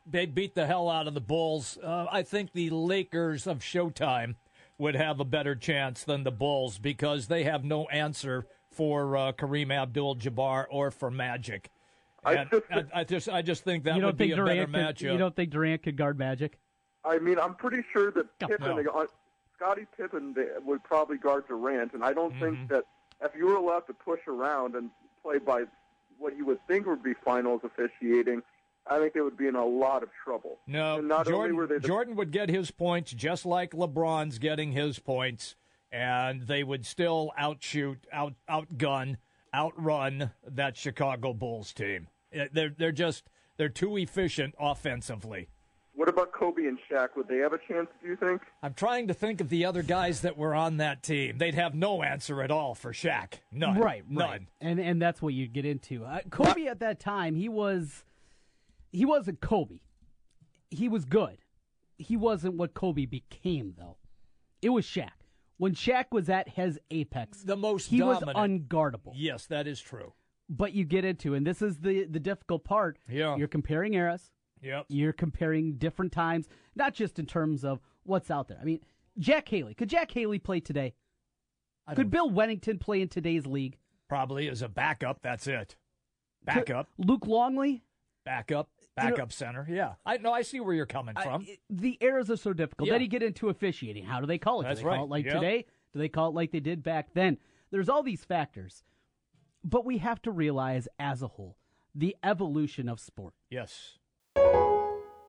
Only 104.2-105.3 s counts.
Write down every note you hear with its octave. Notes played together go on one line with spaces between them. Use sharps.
C#5
B4
G#4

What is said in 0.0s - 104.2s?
they beat the hell out of the Bulls. Uh, I think the Lakers of Showtime would have a better chance than the Bulls because they have no answer for uh, Kareem Abdul-Jabbar or for Magic. I And just- I, I just, I just think that you don't would be think a better Durant could, matchup. You don't think Durant could guard Magic? I mean, I'm pretty sure that No. Pippen, No. uh, Scottie Pippen, would probably guard Durant, and I don't Mm-hmm. think that if you were allowed to push around and play by what you would think would be finals officiating, I think they would be in a lot of trouble. No, not Jordan, only were they the Jordan would get his points just like LeBron's getting his points, and they would still outshoot, out outgun, outrun that Chicago Bulls team. Uh, They're they're just they're too efficient offensively. What about Kobe and Shaq? Would they have a chance? Do you think? I'm trying to think of the other guys that were on that team. They'd have no answer at all for Shaq. None. Right, None. right. And and that's what you'd get into. Uh, Kobe at that time, he was he wasn't Kobe. He was good. He wasn't what Kobe became though. It was Shaq. When Shaq was at his apex, The most he dominant. was unguardable. Yes, that is true. But you get into, and this is the the difficult part. Yeah. You're comparing eras. Yep. You're comparing different times, not just in terms of what's out there. I mean, Jack Haley. Could Jack Haley play today? Could Bill Wennington play in today's league? Probably as a backup. That's it. Backup. Luke Longley? Backup. You know- Backup center. Yeah. I know. I see where you're coming from. I- the errors are so difficult. Yeah. Then you get into officiating. How do they call it? That's do they call right. it like Yeah. today? Do they call it like they did back then? There's all these factors. But we have to realize as a whole the evolution of sport. yes.